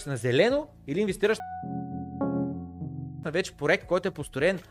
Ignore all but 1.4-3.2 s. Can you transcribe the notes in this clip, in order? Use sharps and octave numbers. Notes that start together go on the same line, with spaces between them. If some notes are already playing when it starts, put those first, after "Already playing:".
Already playing: F2 F#5
C3 F3 G#3 C#4
F2
C3 F3 G#3 C#4
F2
C3 D#3